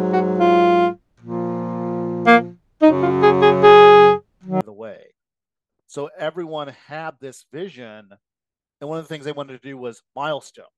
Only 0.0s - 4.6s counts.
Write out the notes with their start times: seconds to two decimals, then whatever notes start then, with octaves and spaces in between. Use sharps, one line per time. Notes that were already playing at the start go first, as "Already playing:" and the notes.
Already playing: G#2 F#3
0.13 F#4
0.40 F4
1.20 A#2 F3
2.27 A#3
2.82 F#2 C#3 F#3 D#4
3.03 F4
3.23 G#4
3.43 G#4
3.63 G#4
4.44 D#3 F#3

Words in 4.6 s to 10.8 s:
the way. So everyone had this vision. And one of the things they wanted to do was milestones.